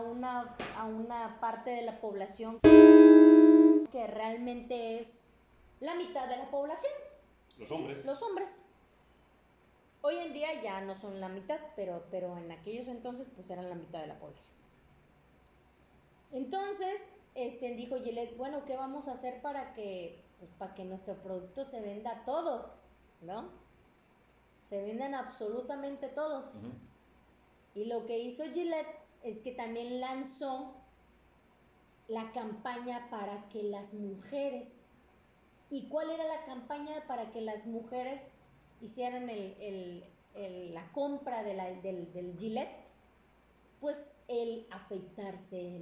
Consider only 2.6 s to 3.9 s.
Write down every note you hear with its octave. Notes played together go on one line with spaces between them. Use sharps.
D#4 E4 G#4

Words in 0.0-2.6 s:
una, a una parte de la población